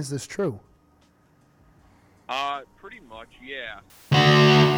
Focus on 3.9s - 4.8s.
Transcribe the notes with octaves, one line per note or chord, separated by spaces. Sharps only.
D2 F#4